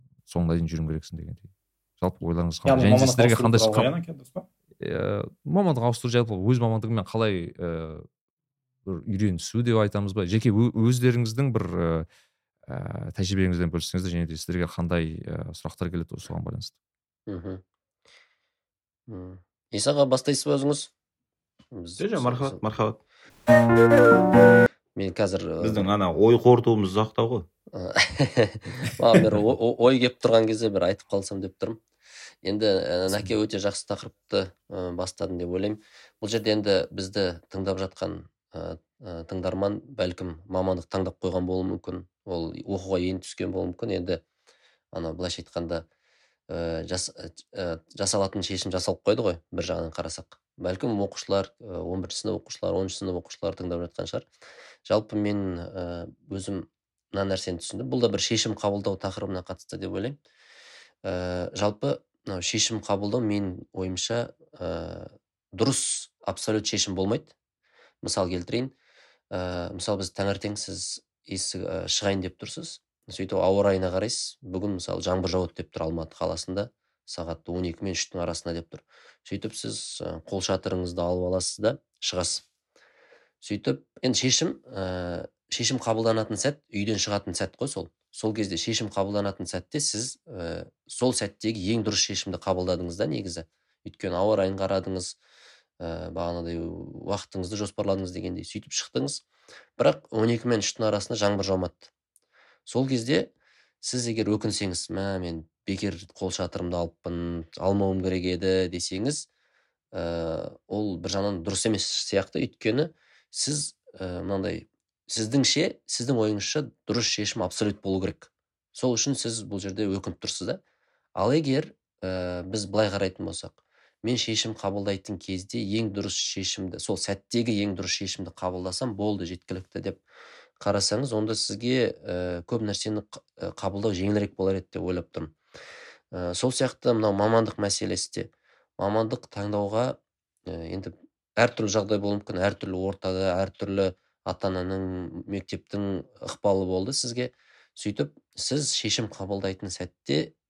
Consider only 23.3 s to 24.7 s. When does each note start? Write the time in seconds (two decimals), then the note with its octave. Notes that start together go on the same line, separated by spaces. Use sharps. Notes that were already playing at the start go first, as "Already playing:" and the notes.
23.48 A#2 D#5
23.69 F4
23.77 A#4
23.90 D4 D5
23.98 B4
24.05 A#4
24.12 F#3
24.33 A#2 B4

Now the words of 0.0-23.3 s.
соңына дейін жүруің керексің дегендей. Жалпы ойларыңыз қандай және сіздерге қандай ә, мамандық ауыстыру жалпы өз мамандығыңмен қалай ә, бір үйренісу деп айтамыз ба? Жеке өздеріңіздің бір ә, тәжірибеңізбен бөліссеңіздер және де сіздерге қандай ә, сұрақтар келеді осыған байланысты? Мхм. Исаға бастайсыз ба өзіңіз? Жоқ мархабат мархабат.